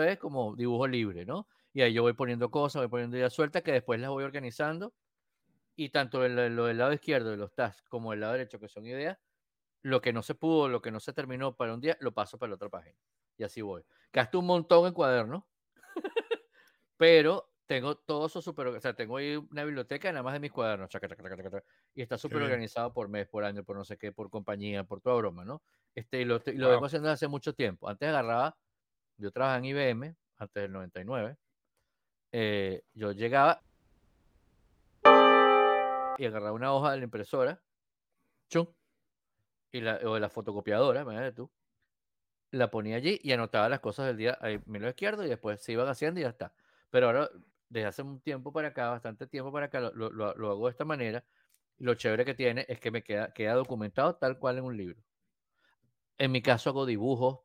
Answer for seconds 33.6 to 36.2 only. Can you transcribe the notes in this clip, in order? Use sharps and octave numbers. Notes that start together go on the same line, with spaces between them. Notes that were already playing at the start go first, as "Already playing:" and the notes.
C4 G4 G#4 A#4 D5 A5 D6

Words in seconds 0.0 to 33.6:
es como dibujo libre, ¿no? Y ahí yo voy poniendo cosas, voy poniendo ideas sueltas que después las voy organizando. Y tanto lo del lado izquierdo de los tasks como el lado derecho, que son ideas, lo que no se pudo, lo que no se terminó para un día, lo paso para la otra página. Y así voy. Gasto un montón en cuadernos, pero tengo todo eso súper, o sea, tengo ahí una biblioteca nada más de mis cuadernos, y está súper organizado por mes, por año, por no sé qué, por compañía, por toda broma, ¿no? Este, y lo, lo vengo haciendo hace mucho tiempo. Antes agarraba, yo trabajaba en IBM, antes del 99, eh, yo llegaba